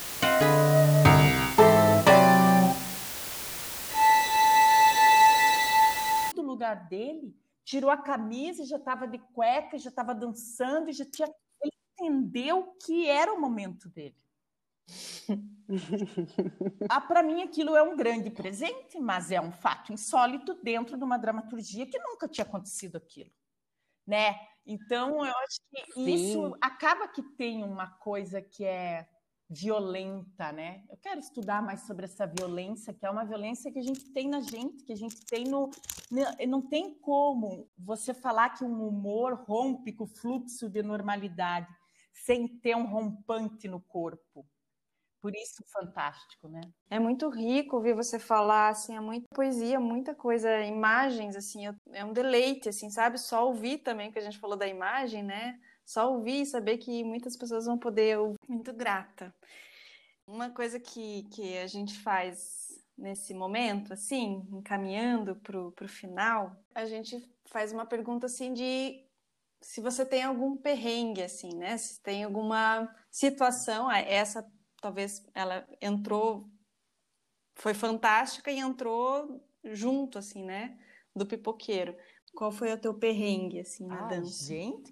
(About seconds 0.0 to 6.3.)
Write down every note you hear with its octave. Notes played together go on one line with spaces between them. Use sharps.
C4 F4 D#5 F#5
D3 G#4 B4
C2
G#2 E3 C4 G4 A4 E5
C3 F#3 E4 F#4 D5 G5
A5 B6